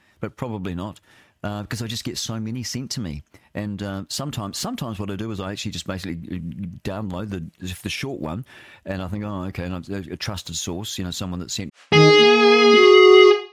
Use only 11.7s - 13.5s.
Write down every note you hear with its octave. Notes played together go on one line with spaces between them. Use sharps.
D#3 G#4
A#3
F#4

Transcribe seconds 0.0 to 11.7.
but probably not. Uh, because I just get so many sent to me, and uh, sometimes, sometimes what I do is I actually just basically uh, download the the short one, and I think, oh, okay, and I'm a trusted source, you know, someone that sent